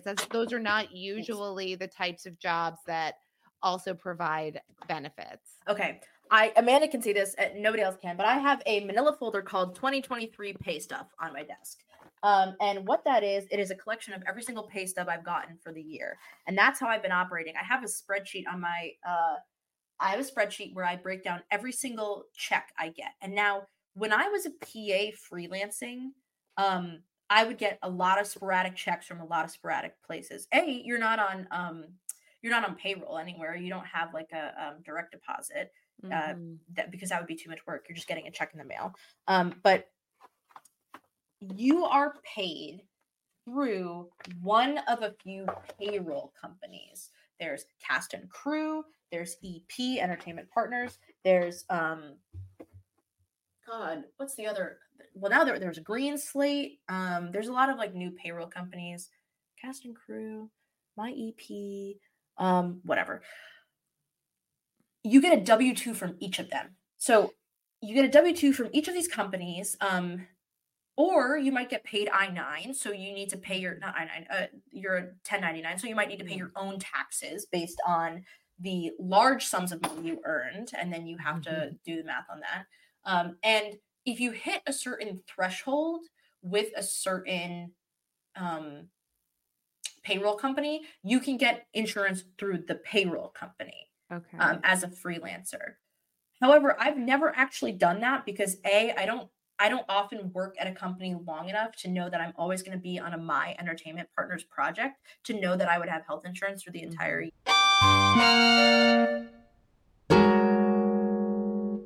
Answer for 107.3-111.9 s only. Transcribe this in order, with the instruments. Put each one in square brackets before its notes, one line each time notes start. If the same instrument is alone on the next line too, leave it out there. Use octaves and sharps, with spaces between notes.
[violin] G5 D6
[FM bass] G2 [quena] C6
[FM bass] A#3 [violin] F#5 F6
[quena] D5
[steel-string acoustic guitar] G3 G#3 F#4 A#4 C#5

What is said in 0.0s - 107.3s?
That's those are not usually the types of jobs that also provide benefits. Okay. I Amanda can see this, and nobody else can, but I have a manila folder called 2023 pay stuff on my desk. Um, and what that is, it is a collection of every single pay stub I've gotten for the year. And that's how I've been operating. I have a spreadsheet on my uh I have a spreadsheet where I break down every single check I get. And now when I was a PA freelancing, um, I would get a lot of sporadic checks from a lot of sporadic places. A, you're not on um you're not on payroll anywhere. You don't have like a um, direct deposit uh, mm-hmm. that because that would be too much work. You're just getting a check in the mail. Um, but you are paid through one of a few payroll companies. There's Cast and Crew, there's EP Entertainment Partners, there's um God, what's the other? Well, now there, there's Green Slate. Um, there's a lot of like new payroll companies, Cast and Crew, My EP, um, whatever you get a W 2 from each of them. So you get a W 2 from each of these companies. Um, or you might get paid I 9. So you need to pay your, not I 9, uh, your 1099. So you might need to pay your own taxes based on the large sums of money you earned. And then you have mm-hmm. to do the math on that. Um, and if you hit a certain threshold with a certain um, payroll company, you can get insurance through the payroll company okay. um, as a freelancer. However, I've never actually done that because a I don't I don't often work at a company long enough to know that I'm always going to be on a my entertainment partners project to know that I would have health insurance for the entire mm-hmm.